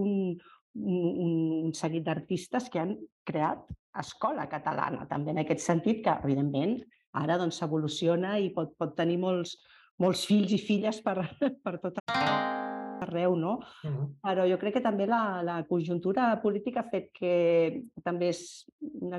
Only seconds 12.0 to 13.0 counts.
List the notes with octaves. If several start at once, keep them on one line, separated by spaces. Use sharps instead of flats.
A#3
C4
D3
G#3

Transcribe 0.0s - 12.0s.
un, un, un seguit d'artistes que han creat escola catalana, també en aquest sentit, que evidentment ara doncs s'evoluciona i pot, pot tenir molts, molts fills i filles per, per tot